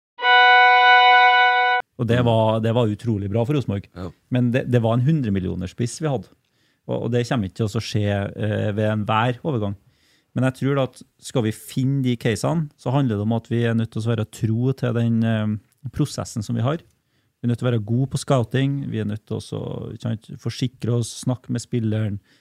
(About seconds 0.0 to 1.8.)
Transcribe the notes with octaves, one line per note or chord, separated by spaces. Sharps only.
B4 F#5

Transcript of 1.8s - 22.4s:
Og det var, det var utrolig bra for Rosenborg. Ja. Men det, det var en 100 millioner spiss vi hadde. Og, og det kommer ikke til å skje eh, ved enhver overgang. Men jeg tror at skal vi finne de casene, så handler det om at vi er nødt til å være tro til den eh, prosessen som vi har. Vi er nødt til å være gode på scouting. Vi er nødt til å sant, forsikre oss, snakke med spilleren.